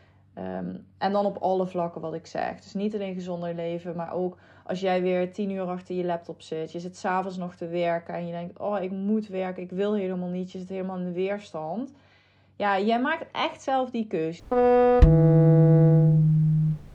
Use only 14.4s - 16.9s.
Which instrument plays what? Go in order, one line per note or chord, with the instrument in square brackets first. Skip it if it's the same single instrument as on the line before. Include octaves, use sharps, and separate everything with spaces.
[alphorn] B3
[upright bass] D#3 [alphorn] E3